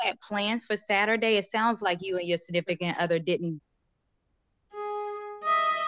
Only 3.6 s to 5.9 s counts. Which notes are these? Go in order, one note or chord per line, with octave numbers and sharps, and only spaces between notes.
G#4
D#5 E5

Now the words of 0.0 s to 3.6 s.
had plans for Saturday, it sounds like you and your significant other didn't